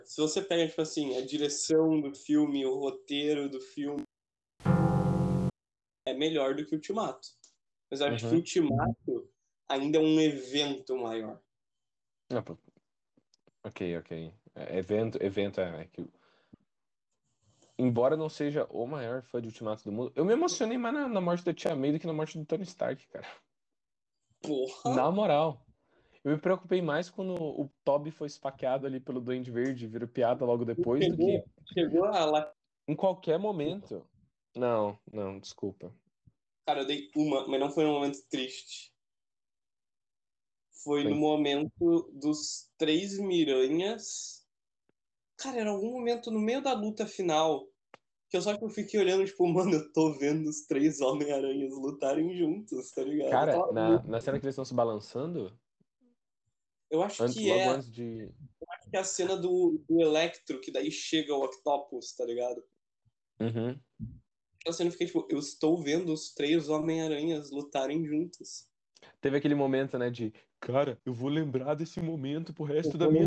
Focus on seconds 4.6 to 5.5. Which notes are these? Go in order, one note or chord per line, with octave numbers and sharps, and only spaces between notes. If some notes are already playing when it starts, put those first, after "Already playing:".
F#1 C3 E3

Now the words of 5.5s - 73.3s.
é melhor do que Ultimato. Mas eu acho Uhum. que Ultimato ainda é um evento maior. Ah. Ok, ok. É, evento, evento é, é que. Embora não seja o maior fã de Ultimato do mundo, eu me emocionei mais na, na morte da Tia May do que na morte do Tony Stark, cara. Porra! Na moral. Eu me preocupei mais quando o Toby foi esfaqueado ali pelo Duende Verde e virou piada logo depois do que Chegou a lá. em qualquer momento. Não, não, desculpa. Cara, eu dei uma, mas não foi num momento triste. Foi Foi. no momento dos três miranhas. Cara, era algum momento no meio da luta final que eu só que eu fiquei olhando, tipo, mano, eu tô vendo os três Homem-Aranhas lutarem juntos, tá ligado? Cara, na, na cena que eles estão se balançando, Eu acho antes, que é, antes de. que é a cena do, do Electro, que daí chega o Octopus, tá ligado? Uhum. aquela cena eu fiquei tipo, eu estou vendo os três Homem-Aranhas lutarem juntos. Teve aquele momento, né, de, cara, eu vou lembrar desse momento pro resto da minha